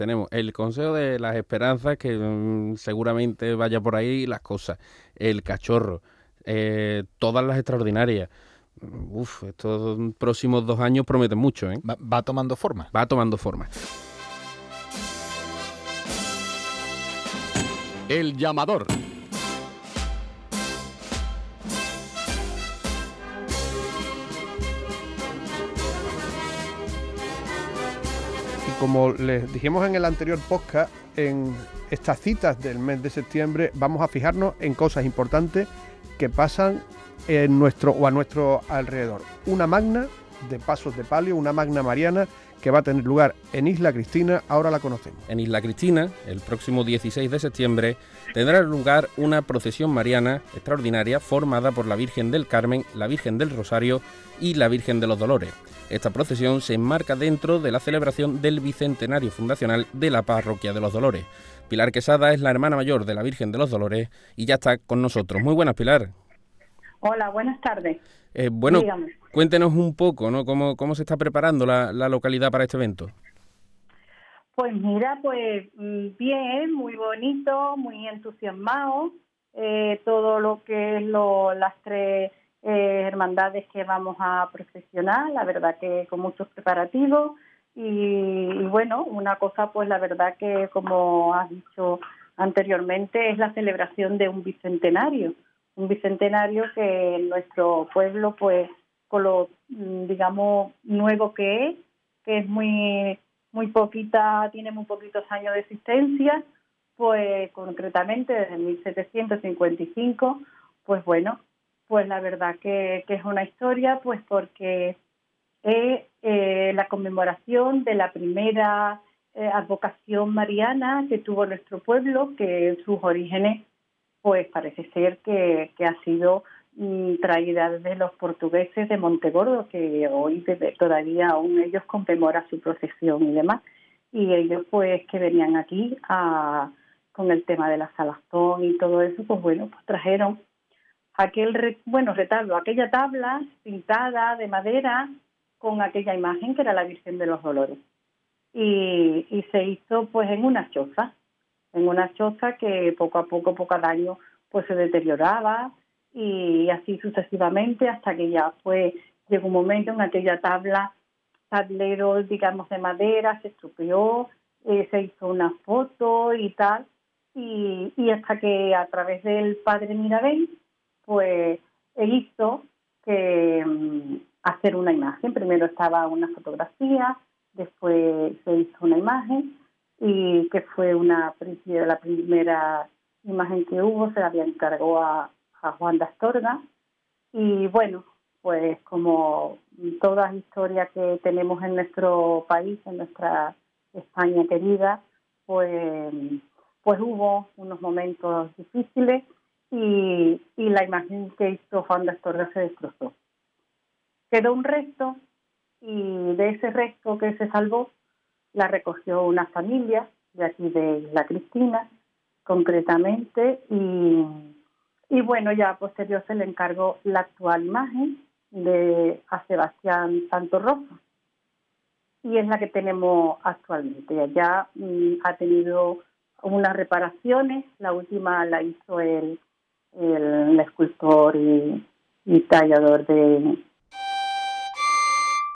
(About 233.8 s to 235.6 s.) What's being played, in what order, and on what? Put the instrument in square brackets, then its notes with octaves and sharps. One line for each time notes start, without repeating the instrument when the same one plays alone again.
[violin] G5
D6 C7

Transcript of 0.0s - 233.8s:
tenemos el consejo de las esperanzas, que mm, seguramente vaya por ahí las cosas, el cachorro, eh, todas las extraordinarias. Uf, estos próximos dos años prometen mucho, ¿eh? Va, tomando forma. Va tomando forma. El llamador. Y como les dijimos en el anterior podcast, en estas citas del mes de septiembre vamos a fijarnos en cosas importantes que pasan en nuestro o a nuestro alrededor. Una magna de pasos de palio, una magna mariana que va a tener lugar en Isla Cristina, ahora la conocemos. En Isla Cristina, el próximo 16 de septiembre, tendrá lugar una procesión mariana extraordinaria formada por la Virgen del Carmen, la Virgen del Rosario y la Virgen de los Dolores. Esta procesión se enmarca dentro de la celebración del bicentenario fundacional de la Parroquia de los Dolores. Pilar Quesada es la hermana mayor de la Virgen de los Dolores y ya está con nosotros. Muy buenas, Pilar. Hola, buenas tardes. Eh, bueno, cuéntenos un poco, ¿no? ¿Cómo, cómo se está preparando la, localidad para este evento? Pues mira, pues mm, bien, muy bonito, muy entusiasmado. Eh, todo lo que es lo, las tres eh, hermandades que vamos a procesionar, la verdad que con muchos preparativos y, bueno, una cosa pues la verdad que como has dicho anteriormente es la celebración de un bicentenario, un bicentenario que nuestro pueblo pues con lo mm, digamos nuevo que es, que es muy muy poquita, tiene muy poquitos años de existencia, pues concretamente desde 1755, pues bueno, pues la verdad que, que es una historia, pues porque es eh, la conmemoración de la primera eh, advocación mariana que tuvo nuestro pueblo, que sus orígenes, pues parece ser que, ha sido mm, traída desde los portugueses de Montegordo, que hoy todavía aún ellos conmemoran su procesión y demás, y ellos pues que venían aquí con el tema de la salazón y todo eso, pues bueno, pues trajeron aquel, bueno, retablo, aquella tabla pintada de madera con aquella imagen que era la Virgen de los Dolores. Y, y se hizo pues en una choza, en una choza que poco a poco, poco a año, pues se deterioraba y así sucesivamente hasta que ya fue, llegó un momento en aquella tabla, tablero, digamos, de madera, se estropeó, eh, se hizo una foto y tal, y, y hasta que a través del padre Mirabel, pues él hizo que mm, hacer una imagen. Primero estaba una fotografía, después se hizo una imagen y que fue una la primera imagen que hubo, se la había encargado a, a Juan de Astorga. Y bueno, pues como todas las historias que tenemos en nuestro país, en nuestra España querida, pues, pues hubo unos momentos difíciles y, y la imagen que hizo Juan de Astorga se destrozó quedó un resto y de ese resto que se salvó la recogió una familia de aquí de la Cristina concretamente y, bueno ya posterior se le encargó la actual imagen de a Sebastián Santo Rosa y es la que tenemos actualmente. Ya mm, ha tenido unas reparaciones, la última la hizo el, el, escultor y, tallador de,